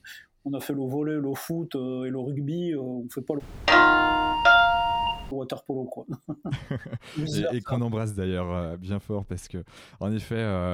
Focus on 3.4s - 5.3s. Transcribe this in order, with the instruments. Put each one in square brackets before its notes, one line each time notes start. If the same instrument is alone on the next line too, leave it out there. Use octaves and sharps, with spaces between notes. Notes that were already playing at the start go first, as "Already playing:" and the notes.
[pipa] D#3 B3 F4 [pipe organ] A#5
[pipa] F5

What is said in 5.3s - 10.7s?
water polo quoi. et, qu'on embrasse d'ailleurs bien fort parce que en effet